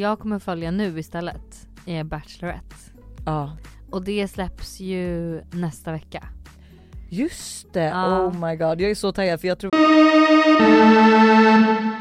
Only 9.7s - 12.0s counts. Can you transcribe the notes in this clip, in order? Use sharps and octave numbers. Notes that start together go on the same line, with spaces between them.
D#4
A3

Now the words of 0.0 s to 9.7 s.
jag kommer följa nu istället är Bachelorette. Ja. Och det släpps ju nästa vecka. Just det, Ja. oh my god. Jag är så taggad för jag tror